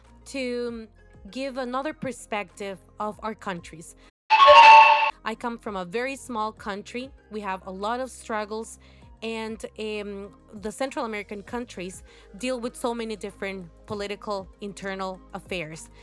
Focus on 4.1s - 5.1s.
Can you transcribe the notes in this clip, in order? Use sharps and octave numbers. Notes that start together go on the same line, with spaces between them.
A5
C#6
D5
A#5
A5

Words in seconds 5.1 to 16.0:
I come from a very small country, we have a lot of struggles and um, the Central American countries deal with so many different political internal affairs.